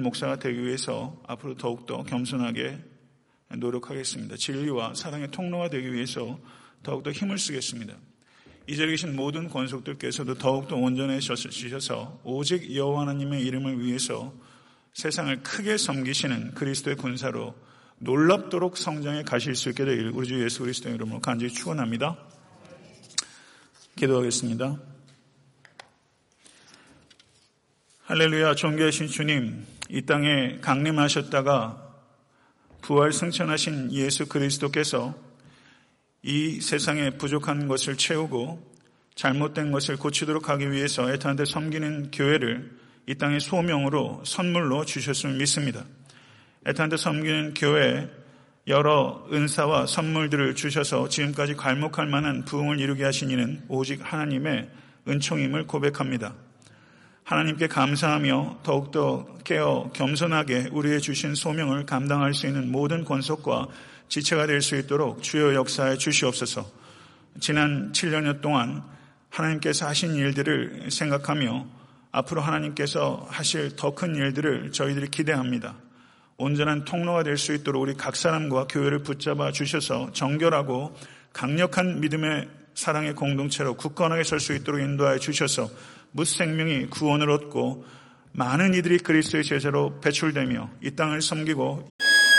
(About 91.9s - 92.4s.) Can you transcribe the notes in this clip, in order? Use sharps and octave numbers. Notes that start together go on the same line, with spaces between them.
G#6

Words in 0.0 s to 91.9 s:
목사가 되기 위해서 앞으로 더욱더 겸손하게 노력하겠습니다. 진리와 사랑의 통로가 되기 위해서 더욱더 힘을 쓰겠습니다. 이 자리에 계신 모든 권속들께서도 더욱더 온전해지셔서 오직 여호와 하나님의 이름을 위해서 세상을 크게 섬기시는 그리스도의 군사로 놀랍도록 성장해 가실 수 있게 되길 우리 주 예수 그리스도의 이름으로 간절히 축원합니다. 기도하겠습니다. 할렐루야 존귀하신 주님 이 땅에 강림하셨다가 부활 승천하신 예수 그리스도께서 이 세상에 부족한 것을 채우고 잘못된 것을 고치도록 하기 위해서 애타한테 섬기는 교회를 이 땅의 소명으로 선물로 주셨음을 믿습니다. 애타한테 섬기는 교회에 여러 은사와 선물들을 주셔서 지금까지 갈목할 만한 부흥을 이루게 하신 이는 오직 하나님의 은총임을 고백합니다. 하나님께 감사하며 더욱더 깨어 겸손하게 우리의 주신 소명을 감당할 수 있는 모든 권속과 지체가 될수 있도록 주여 역사에 주시옵소서. 지난 7년여 동안 하나님께서 하신 일들을 생각하며 앞으로 하나님께서 하실 더큰 일들을 저희들이 기대합니다. 온전한 통로가 될수 있도록 우리 각 사람과 교회를 붙잡아 주셔서 정결하고 강력한 믿음의 사랑의 공동체로 굳건하게 설수 있도록 인도하여 주셔서 무생명이 구원을 얻고 많은 이들이 그리스도의 제자로 배출되며 이 땅을 섬기고